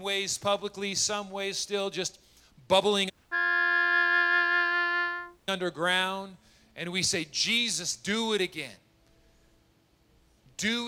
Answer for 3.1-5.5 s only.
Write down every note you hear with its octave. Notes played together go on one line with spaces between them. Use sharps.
F4 G#6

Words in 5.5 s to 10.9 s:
underground. And we say, Jesus, do it again. Do